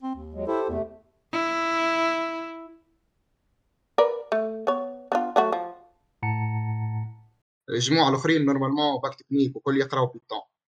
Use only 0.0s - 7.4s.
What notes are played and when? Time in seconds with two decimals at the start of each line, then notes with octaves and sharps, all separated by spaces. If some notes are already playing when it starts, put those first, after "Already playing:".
0.03 C4
0.15 D#2
0.34 F#3 G#3
0.47 E4 G4 A4 C5
0.69 E2 C3 A3
1.32 E4
3.98 A#4 B4 D5
4.32 A3
4.67 B3 C#5
5.12 B3 D4 F4
5.36 F#3 A3 F#4
5.52 F3
6.23 A2 F#5 A5 A#5 C#7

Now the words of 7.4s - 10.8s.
الجموعه الأخرين normalement bac technique وكل يقراو Python